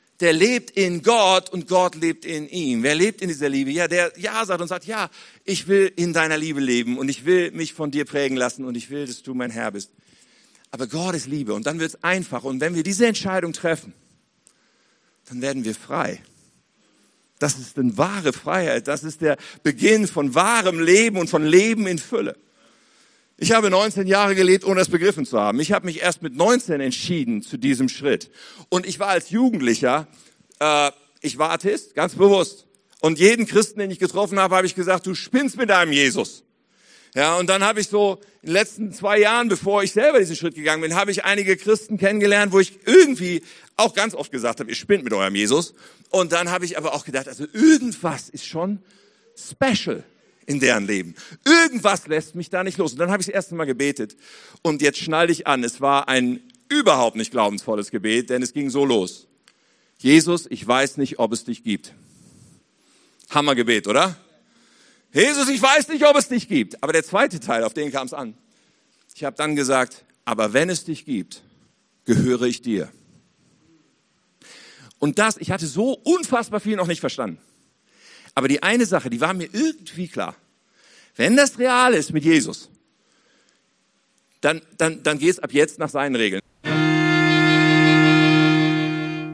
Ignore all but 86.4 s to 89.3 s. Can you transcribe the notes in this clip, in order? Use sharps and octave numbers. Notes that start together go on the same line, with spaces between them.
D#3 F4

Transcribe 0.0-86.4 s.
der lebt in Gott und Gott lebt in ihm. Wer lebt in dieser Liebe? Ja, der Ja sagt und sagt, ja, ich will in deiner Liebe leben und ich will mich von dir prägen lassen und ich will, dass du mein Herr bist. Aber Gott ist Liebe und dann wird es einfach. Und wenn wir diese Entscheidung treffen, dann werden wir frei. Das ist eine wahre Freiheit. Das ist der Beginn von wahrem Leben und von Leben in Fülle. Ich habe 19 Jahre gelebt, ohne es begriffen zu haben. Ich habe mich erst mit 19 entschieden zu diesem Schritt. Und ich war als Jugendlicher, äh, ich war Atheist, ganz bewusst. Und jeden Christen, den ich getroffen habe, habe ich gesagt, du spinnst mit deinem Jesus. Ja, und dann habe ich so in den letzten zwei Jahren, bevor ich selber diesen Schritt gegangen bin, habe ich einige Christen kennengelernt, wo ich irgendwie auch ganz oft gesagt habe, ihr spinnt mit eurem Jesus. Und dann habe ich aber auch gedacht, also irgendwas ist schon special in deren Leben. Irgendwas lässt mich da nicht los. Und dann habe ich das erste Mal gebetet und jetzt schnall dich an. Es war ein überhaupt nicht glaubensvolles Gebet, denn es ging so los. Jesus, ich weiß nicht, ob es dich gibt. Hammergebet, oder? Jesus, ich weiß nicht, ob es dich gibt. Aber der zweite Teil, auf den kam es an. Ich habe dann gesagt, aber wenn es dich gibt, gehöre ich dir. Und das, ich hatte so unfassbar viel noch nicht verstanden. Aber die eine Sache, die war mir irgendwie klar. Wenn das real ist mit Jesus, dann, dann, dann geht es ab jetzt nach seinen Regeln.